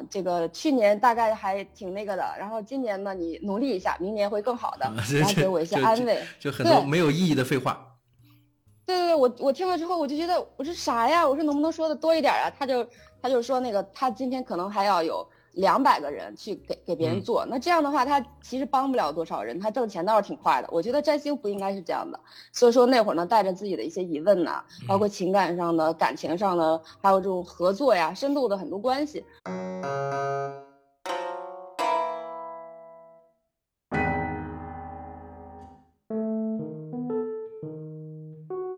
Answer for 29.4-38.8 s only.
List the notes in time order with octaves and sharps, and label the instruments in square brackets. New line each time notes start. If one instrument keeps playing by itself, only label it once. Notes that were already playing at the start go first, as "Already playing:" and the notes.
[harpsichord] F#2
C#3
C#3
[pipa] F3 F#3
E3 A#3 E4
[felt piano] G#1 E2 D#3 F#6 B6 D#7
[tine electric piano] A3
D#3
B3
A4
D#3
F#4